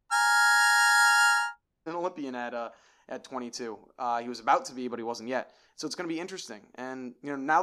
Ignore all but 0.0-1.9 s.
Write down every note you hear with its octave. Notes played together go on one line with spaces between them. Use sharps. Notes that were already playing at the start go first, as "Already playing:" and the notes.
G#5 A#5 F6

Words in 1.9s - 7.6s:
an olympian at uh at 22 uh, he was about to be but he wasn't yet so it's going to be interesting. And you know, now